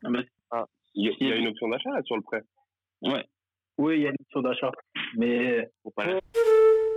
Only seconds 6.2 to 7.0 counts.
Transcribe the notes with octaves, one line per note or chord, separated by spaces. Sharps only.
A#4
A4